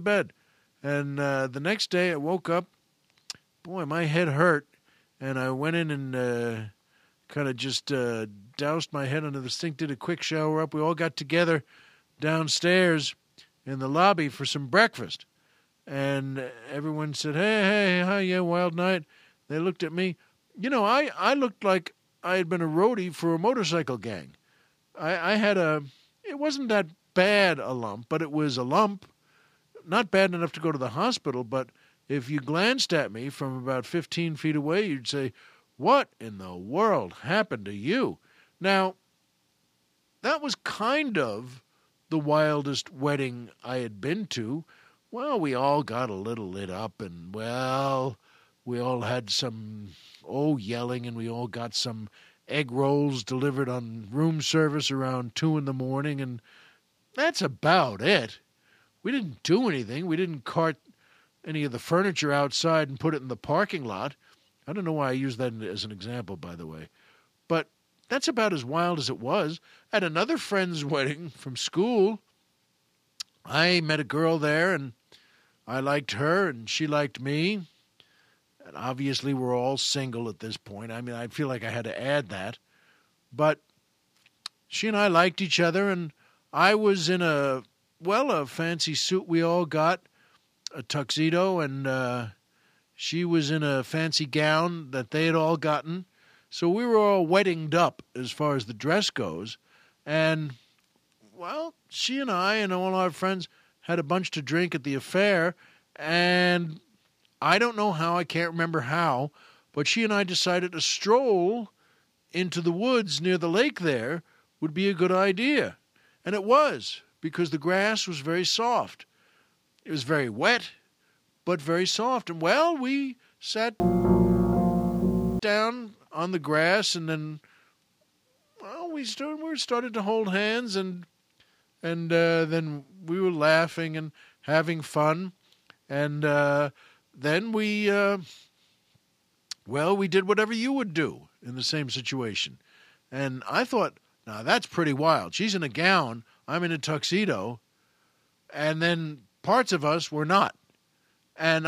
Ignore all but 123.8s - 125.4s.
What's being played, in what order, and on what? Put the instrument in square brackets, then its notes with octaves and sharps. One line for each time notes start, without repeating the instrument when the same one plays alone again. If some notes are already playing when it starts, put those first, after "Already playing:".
Already playing: [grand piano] B1 A#2 F3 F5
B1 A#2 F3
B1 A#2 F3 F5
B1 A#2 F3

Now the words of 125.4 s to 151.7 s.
down on the grass and then well, we started we started to hold hands and and uh, then we were laughing and having fun and uh, then we uh, well we did whatever you would do in the same situation and i thought now that's pretty wild she's in a gown i'm in a tuxedo and then parts of us were not and